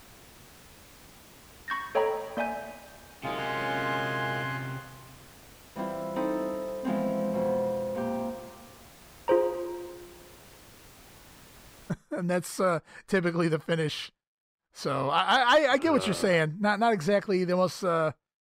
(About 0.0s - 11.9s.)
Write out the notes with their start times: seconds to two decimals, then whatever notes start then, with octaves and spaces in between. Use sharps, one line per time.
1.68 B5 C#6 G6 A6 A#6
1.95 A4 C#5 D#5 G5 A#5 B5
2.37 A#3 D5 E5 G#5 G6
3.23 F#2 C3 G#3 C#4 D#4 F4 G#4
3.38 G#5 C6 F#6
5.76 E3 G3 C4 E4 F4
6.16 C4 D#4 E4 A4
6.85 E3 F3 G#3 B3 C4
7.33 F2 B2
7.95 A#2 G4
9.28 F4 G#4 C5 A#5